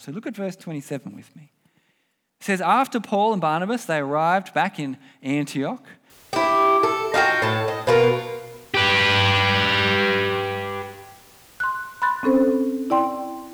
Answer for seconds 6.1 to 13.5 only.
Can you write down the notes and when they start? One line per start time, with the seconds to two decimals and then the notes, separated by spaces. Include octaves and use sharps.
6.33 E4 G4
6.83 A4
7.14 D#4 F4 F#4 G5
7.42 A2 A5
7.68 D#5
7.87 B2 F4 A#4
8.75 G4 B4
11.60 C6 F#6
12.02 B5 C6 F#6 A6
12.23 C4 C#4 A4 C5
12.90 E4 D5 G5 C6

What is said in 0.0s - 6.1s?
So look at verse 27 with me. It says, After Paul and Barnabas, they arrived back in Antioch